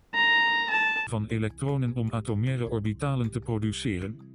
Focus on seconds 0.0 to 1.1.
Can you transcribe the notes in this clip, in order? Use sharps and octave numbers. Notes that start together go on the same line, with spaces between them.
A#5
A5